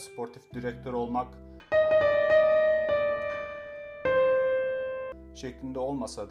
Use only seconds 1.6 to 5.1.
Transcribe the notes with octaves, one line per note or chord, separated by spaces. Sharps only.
D#5
D#5
D5
D#5
D5
C5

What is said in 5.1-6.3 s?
şeklinde olmasa